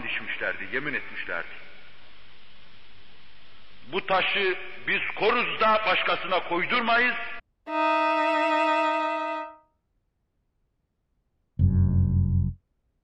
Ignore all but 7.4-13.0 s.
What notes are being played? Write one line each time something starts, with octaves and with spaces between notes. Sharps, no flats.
D#4 E5
F1 F#2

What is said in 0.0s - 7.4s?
içmişlerdi, yemin etmişlerdi. Bu taşı biz koruz da başkasına koydurmayız,